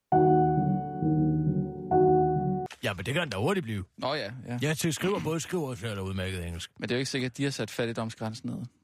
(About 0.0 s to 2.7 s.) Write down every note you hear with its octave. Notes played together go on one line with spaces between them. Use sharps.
D#2 F#4 F#5
D3 F#3
D#2
D3 F#3
D#2 F#4 F#5
D3 F#3